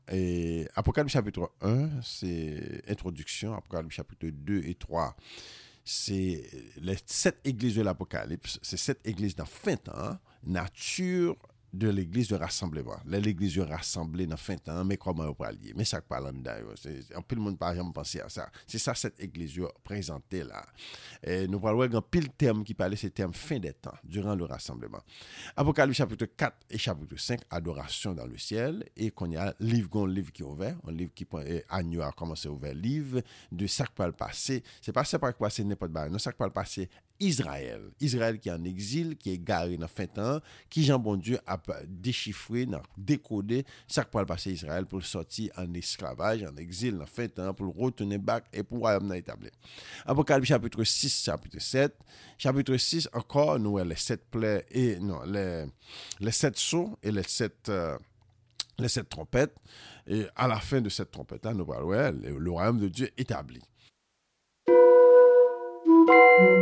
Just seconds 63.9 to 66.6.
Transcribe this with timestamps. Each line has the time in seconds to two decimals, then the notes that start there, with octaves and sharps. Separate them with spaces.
64.68 F4 B4
65.86 E4
66.08 B4 F#5 C6 C7
66.38 F#3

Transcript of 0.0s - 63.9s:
Et Apokalypse chapitre 1, c'est introduction. Apokalypse chapitre 2 et 3, c'est les sept églises de l'Apokalypse. C'est sept églises dans fin nature, de l'Eglise de rassembleman. Lè l'Eglise yo rassemble nan fin tan, mè koman yo pralye, mè sak palan da yo. Anpil moun pa jam panse a sa. Se sa set Eglise yo prezante la. E, nou pralwe gen pil tem ki pale se tem fin de tan, duran le rassembleman. Apokalou chapitre 4 et chapitre 5, adorasyon dan le siel, e kon ya liv gon liv ki ouve, an liv ki eh, anyo a komanse ouve liv, de sak pal pase, se pa se pa kwa se nepot ba, non sak pal pase Israël. Israël ki an exil, ki e gare nan fin tan, ki jan bon Diyo ap dechifre, nan dekode sak pal pase Israël pou soti an esklavaj, an exil nan fin tan, pou rotene bak e pou wayam nan etable. Apokalbi chapitre 6, chapitre 7, chapitre 6 ankor nou e le 7 ple, e non, le 7 sou, e le 7... Euh, les sept trompettes. Et à la fin de cette trompette-là, nous parlons, le royaume de Dieu établi.